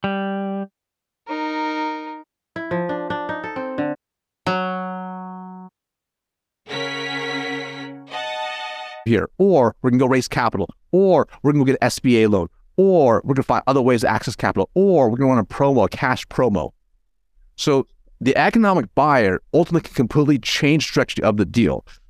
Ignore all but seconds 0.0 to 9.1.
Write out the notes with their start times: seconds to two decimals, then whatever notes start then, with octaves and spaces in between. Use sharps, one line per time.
0.04 G3
1.28 D#4 A#4
2.56 E4
2.71 F3
2.89 D4
3.10 D4
3.29 D#4
3.44 A4
3.56 C4
3.78 D3
4.46 F#3
6.69 C#3 C#4 A#4 F#5 B6
8.10 D#5 F#5 A5